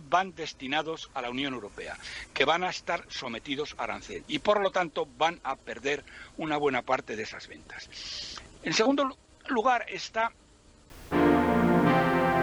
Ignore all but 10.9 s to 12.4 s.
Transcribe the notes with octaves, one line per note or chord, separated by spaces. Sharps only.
E2 D3 F3 A#3
E2 C3 F3 C4 G4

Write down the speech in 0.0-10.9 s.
mm, van destinados a la Unión Europea, que van a estar sometidos a arancel y por lo tanto van a perder una buena parte de esas ventas. En segundo lugar está